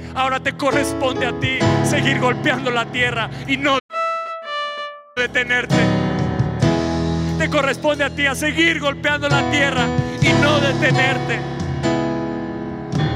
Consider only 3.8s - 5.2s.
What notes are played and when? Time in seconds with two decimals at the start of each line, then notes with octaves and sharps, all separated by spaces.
3.92 E5
4.44 D5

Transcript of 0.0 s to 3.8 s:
Ahora te corresponde a ti seguir golpeando la tierra y no